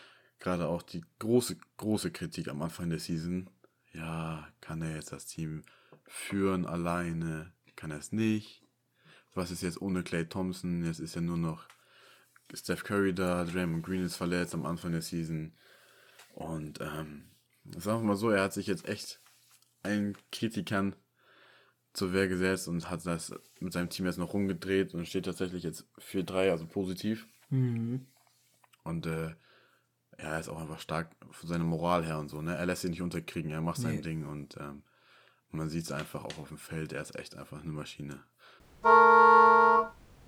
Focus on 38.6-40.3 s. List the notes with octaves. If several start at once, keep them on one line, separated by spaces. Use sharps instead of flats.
A3 A#4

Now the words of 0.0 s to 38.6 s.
gerade auch die große, große Kritik am Anfang der Season. Ja, kann er jetzt das Team führen alleine? Kann er es nicht? Was ist jetzt ohne Clay Thompson? Jetzt ist ja nur noch Steph Curry da, Draymond Green ist verletzt am Anfang der Season. Und ähm, sagen wir mal so, er hat sich jetzt echt allen Kritikern zur Wehr gesetzt und hat das mit seinem Team jetzt noch rumgedreht und steht tatsächlich jetzt 4-3, also positiv. Mhm. Und äh, er ist auch einfach stark von seiner Moral her und so. Ne? Er lässt sich nicht unterkriegen, er macht sein Nee. Ding und ähm, man sieht es einfach auch auf dem Feld. Er ist echt einfach eine Maschine.